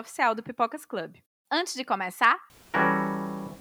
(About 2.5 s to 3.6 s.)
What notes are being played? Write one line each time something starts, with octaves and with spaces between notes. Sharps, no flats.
E3 G3 C#4 F#4 A4 A#4